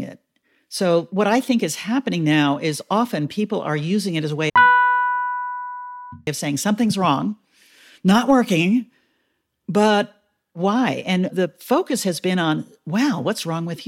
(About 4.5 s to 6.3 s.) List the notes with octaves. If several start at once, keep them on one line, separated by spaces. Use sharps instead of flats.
B5 F#6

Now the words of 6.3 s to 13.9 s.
of saying something's wrong, not working, but why? And the focus has been on, wow, what's wrong with